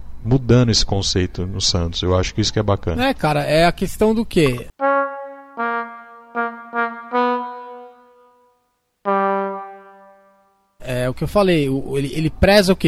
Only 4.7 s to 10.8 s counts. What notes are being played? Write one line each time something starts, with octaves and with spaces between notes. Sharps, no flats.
C#4
A#3
A#3
A#3
B3
G3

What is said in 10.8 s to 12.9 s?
É o que eu falei. ele, ele preza o quê?